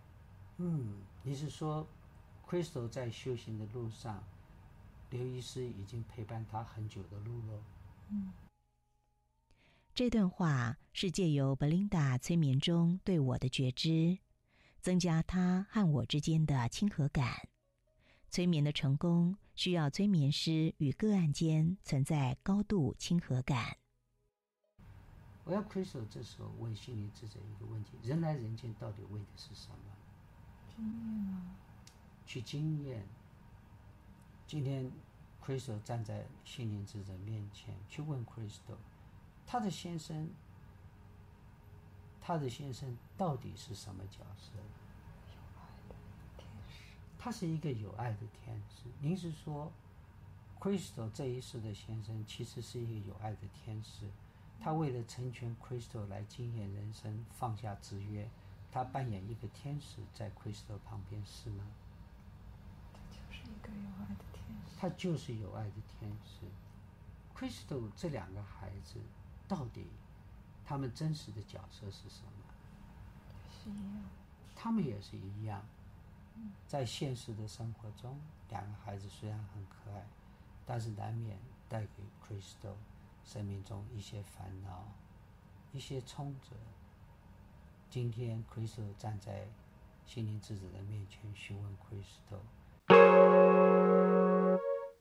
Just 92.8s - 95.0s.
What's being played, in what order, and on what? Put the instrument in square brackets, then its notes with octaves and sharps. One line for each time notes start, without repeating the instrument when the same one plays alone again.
[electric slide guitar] F#3 G#4 C5 [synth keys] A#4 C#5